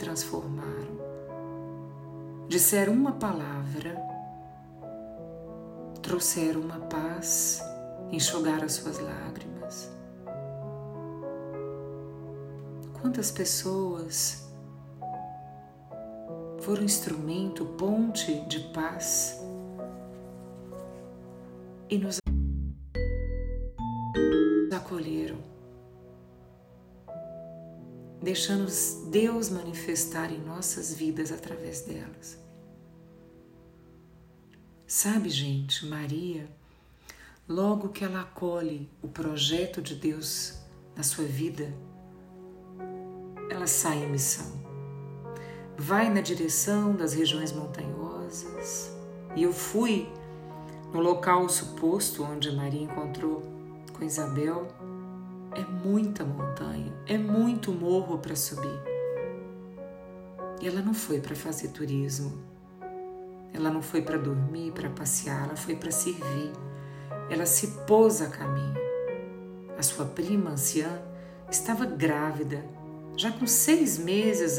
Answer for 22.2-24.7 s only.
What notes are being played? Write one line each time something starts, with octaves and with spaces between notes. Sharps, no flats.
C#2 E3
E1 B4
A#2 A5
G#1 B3 D#4 G4 A#4
F3 D#4 E4 G#4